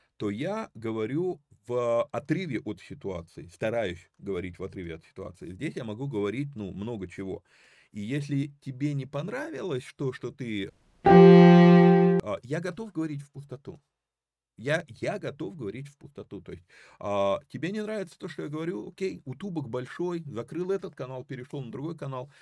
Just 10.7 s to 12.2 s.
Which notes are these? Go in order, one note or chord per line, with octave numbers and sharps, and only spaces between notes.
F3 G4